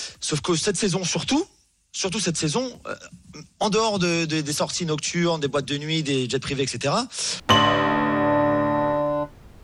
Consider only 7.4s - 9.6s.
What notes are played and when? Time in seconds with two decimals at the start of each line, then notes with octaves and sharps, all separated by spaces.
7.49 A1 D3 D4 C6 F#7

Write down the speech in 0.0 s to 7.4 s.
Sauf que cette saison, surtout, surtout cette saison, euh, en dehors de, de- des sorties nocturnes, des boîtes de nuit, des jets privés, etc.,